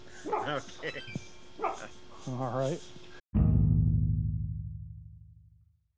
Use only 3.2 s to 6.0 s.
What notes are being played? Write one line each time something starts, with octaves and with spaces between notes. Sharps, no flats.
A#1 D#2 G#2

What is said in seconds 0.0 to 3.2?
okay. All right.